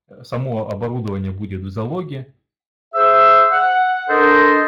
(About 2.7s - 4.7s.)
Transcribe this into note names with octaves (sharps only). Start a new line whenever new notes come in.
G#4 C5 E5 E6
F#5
D4 A4 A#4 C5 D#5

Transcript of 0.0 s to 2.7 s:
само оборудование будет в залоге,